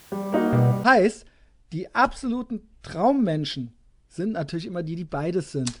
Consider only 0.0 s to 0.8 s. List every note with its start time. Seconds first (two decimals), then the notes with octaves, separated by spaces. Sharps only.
0.12 G3
0.32 A#3 D#4 F#4
0.53 B2 G3